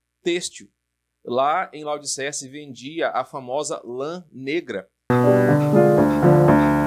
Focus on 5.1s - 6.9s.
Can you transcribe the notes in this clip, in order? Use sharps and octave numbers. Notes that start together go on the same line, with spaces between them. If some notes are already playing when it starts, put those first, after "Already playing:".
Already playing: B2
G3 D4
D3
G#3 D4 F4
D2
D3 F3
D2